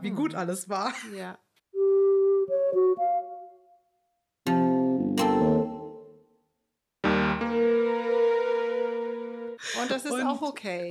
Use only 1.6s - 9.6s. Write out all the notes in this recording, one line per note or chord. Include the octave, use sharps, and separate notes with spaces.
G4
C#5
F#4
F5
C3 F3
G1
A#3 C4 A4
D#2
D#2 D#3 G3
A#3 A#4 B4